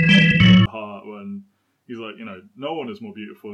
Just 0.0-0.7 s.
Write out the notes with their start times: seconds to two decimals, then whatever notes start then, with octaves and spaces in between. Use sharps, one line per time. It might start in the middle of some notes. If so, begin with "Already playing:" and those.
Already playing: E3
0.09 G3
0.40 A2 F#3